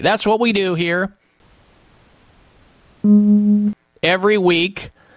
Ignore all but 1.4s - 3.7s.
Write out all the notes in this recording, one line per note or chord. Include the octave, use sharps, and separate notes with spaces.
G#3